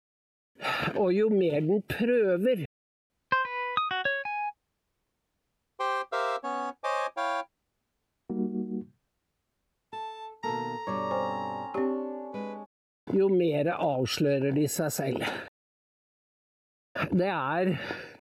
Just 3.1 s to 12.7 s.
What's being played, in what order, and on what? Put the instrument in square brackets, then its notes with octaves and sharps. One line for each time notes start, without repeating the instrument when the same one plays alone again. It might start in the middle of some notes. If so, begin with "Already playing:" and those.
[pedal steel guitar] C5
B4
D#6
F#4
C#5
G#5
[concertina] G4 C5 G5 C6
G4 A#4 C5 E5 F5 E6
B3 C#4 C#5
C5 C#5 D#5 G#5 D6
E4 C#5 F5 G5
[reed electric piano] G3 A#3 D#4 F#4
[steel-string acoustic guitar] A4 [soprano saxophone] A5
[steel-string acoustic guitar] B2 D#3 A#3 [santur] A4 [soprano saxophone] A#5
[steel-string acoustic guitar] G2 B2 G3 [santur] C#5 D5
[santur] C4 C#4 [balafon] C5
[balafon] C4 G4 [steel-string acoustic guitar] D4 [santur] C#5
[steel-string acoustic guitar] G#3 [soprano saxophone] B4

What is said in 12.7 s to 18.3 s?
jo mer avslører de seg selv. Det er